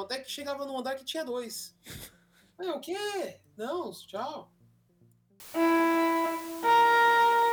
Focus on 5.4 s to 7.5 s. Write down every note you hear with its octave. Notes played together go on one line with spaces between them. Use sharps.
E4
A#4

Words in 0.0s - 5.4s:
até que chegava num andar que tinha dois. Aí, o quê? Não, tchau.